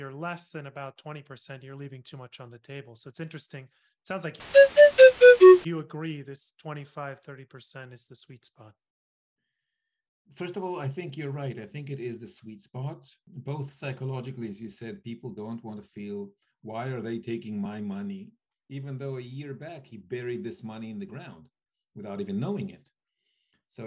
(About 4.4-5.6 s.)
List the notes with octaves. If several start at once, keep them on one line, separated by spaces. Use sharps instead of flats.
C#5
D5
C5
B4
F#4